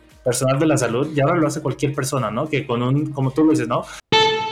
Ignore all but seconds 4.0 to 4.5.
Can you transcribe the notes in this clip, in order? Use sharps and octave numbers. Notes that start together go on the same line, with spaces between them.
A4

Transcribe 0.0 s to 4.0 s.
personal de la salud, ya ahora lo hace cualquier persona, ¿no? Que con un, como tú lo dices, ¿no?